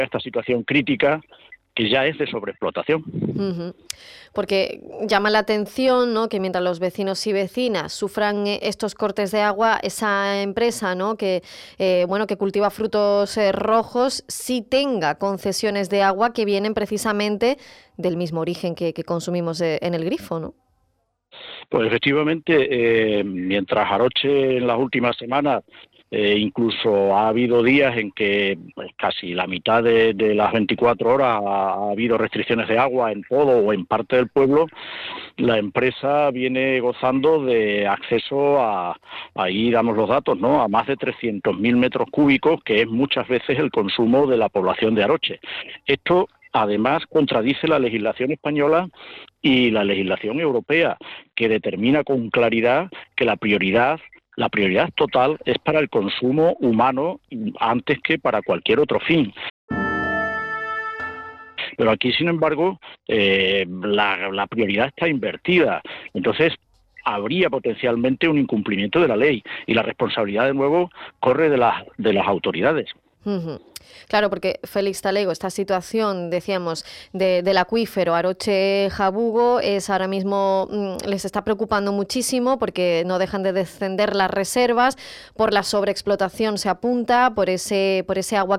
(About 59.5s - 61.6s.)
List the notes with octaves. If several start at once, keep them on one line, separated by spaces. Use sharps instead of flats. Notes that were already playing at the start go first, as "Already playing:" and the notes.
D#2 G3 A4
E5
E6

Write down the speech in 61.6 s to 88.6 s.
Pero aquí, sin embargo, eh, la, prioridad está invertida. Entonces, habría potencialmente un incumplimiento de la ley y la responsabilidad de nuevo corre de las de las autoridades. Claro, porque Félix Talego, esta situación, decíamos, del acuífero Aroche-Jabugo es ahora mismo, mm, les está preocupando muchísimo porque no dejan de descender las reservas, por la sobreexplotación se apunta, por ese, por ese agua